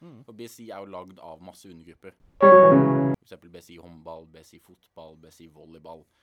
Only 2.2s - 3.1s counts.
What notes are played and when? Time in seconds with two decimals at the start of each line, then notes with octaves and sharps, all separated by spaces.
2.42 G3 C#5
2.52 F#3
2.62 E3
2.72 C#3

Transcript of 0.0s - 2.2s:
For BSI er jo lagd av masse undergrupper.